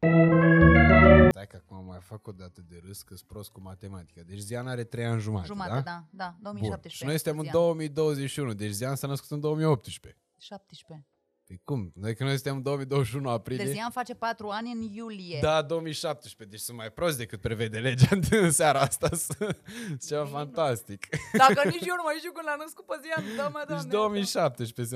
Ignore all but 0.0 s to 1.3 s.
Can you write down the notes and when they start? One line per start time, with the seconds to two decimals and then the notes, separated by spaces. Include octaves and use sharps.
0.03 E3 E5
0.32 E3 C5
0.41 C#5
0.61 D#2 C#5
0.75 F5
0.89 F#3 E5
1.04 D5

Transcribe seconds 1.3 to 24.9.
Stai că acum mai fac o dată de râs că prost cu matematica. Deci Ziana are 3 ani jumate, Jumate, da? da, da, Bun. 2017. Și noi suntem în Zian. 2021, deci Zian s-a născut în 2018. 17. Păi cum? Noi că noi suntem în 2021 aprilie. Deci Zian face 4 ani în iulie. Da, 2017, deci sunt mai prost decât prevede legea în seara asta. Ceva fantastic. Dacă nici eu nu mai știu când l-a născut pe Zian, da, mă, Deci 2017